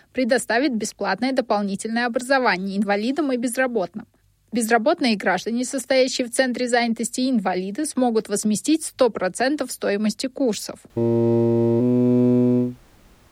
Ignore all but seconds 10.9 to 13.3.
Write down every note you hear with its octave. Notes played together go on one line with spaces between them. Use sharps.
A#2
B2